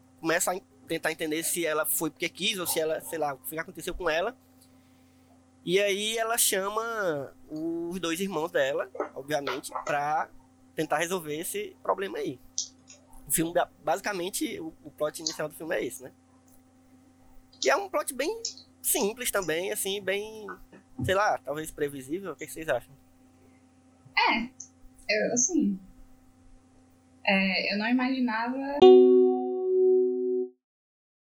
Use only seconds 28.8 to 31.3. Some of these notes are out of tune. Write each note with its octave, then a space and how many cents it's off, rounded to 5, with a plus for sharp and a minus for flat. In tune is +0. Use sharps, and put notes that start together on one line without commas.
C4 -35 F#4 +10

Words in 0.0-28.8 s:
começa a tentar entender se ela foi porque quis ou se ela, sei lá, o que aconteceu com ela. E aí ela chama os dois irmãos dela, obviamente, para tentar resolver esse problema aí. O filme, basicamente, o, o plot inicial do filme é esse, né? E é um plot bem simples também, assim, bem, sei lá, talvez previsível. O que vocês acham? É, eu, assim. É, eu não imaginava